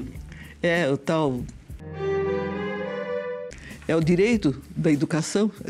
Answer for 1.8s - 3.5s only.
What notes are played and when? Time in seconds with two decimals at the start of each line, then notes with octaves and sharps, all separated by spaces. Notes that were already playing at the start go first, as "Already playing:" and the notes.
Already playing: F2 D#3 G3
1.96 G4
2.25 G4 B4
2.54 G#4 C5
2.83 B4 D5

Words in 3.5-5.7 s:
é o direito da educação,